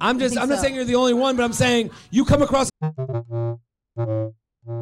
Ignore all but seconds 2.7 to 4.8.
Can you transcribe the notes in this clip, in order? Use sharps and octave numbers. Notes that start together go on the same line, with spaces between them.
D#3
C3
C3
A#2
A#2
A#2
A2
A#2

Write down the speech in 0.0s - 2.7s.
I'm just I'm not saying you're the only one, but I'm saying you come across